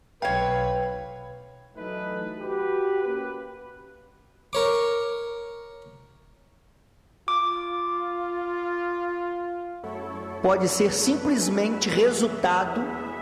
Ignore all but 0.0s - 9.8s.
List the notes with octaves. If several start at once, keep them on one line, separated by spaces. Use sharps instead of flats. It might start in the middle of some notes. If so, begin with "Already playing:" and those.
B1 B4 C#5 F5 G5
E3 F#3 A3 D#4 A4 B4
F#4 G4 B4
A#3 C#4 G4 B4
A#4 C#5 D6
F4 D6